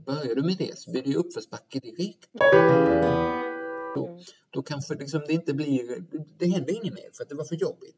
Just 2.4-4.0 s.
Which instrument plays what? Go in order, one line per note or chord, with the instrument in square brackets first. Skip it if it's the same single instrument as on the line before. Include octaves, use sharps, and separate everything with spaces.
[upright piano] C#5
[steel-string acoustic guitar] E3 [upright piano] G4 B4
[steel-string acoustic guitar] C#3
E2
B3